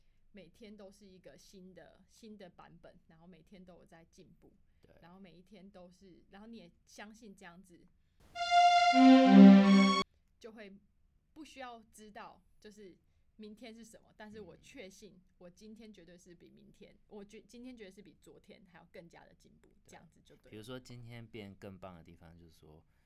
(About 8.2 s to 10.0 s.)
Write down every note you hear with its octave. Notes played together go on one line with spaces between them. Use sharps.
F5
C4
G3
C#6